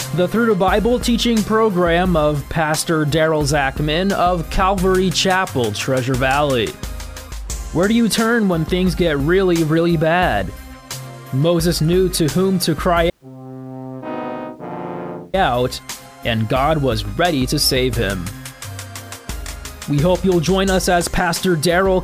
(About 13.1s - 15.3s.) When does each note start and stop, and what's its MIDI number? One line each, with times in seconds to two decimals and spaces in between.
13.22 14.01 48
14.01 14.51 32
14.01 14.51 38
14.01 14.51 47
14.01 14.51 59
14.01 14.51 60
14.01 14.51 63
14.59 15.24 41
14.59 15.24 47
14.59 15.24 50
14.59 15.24 51
14.59 15.24 53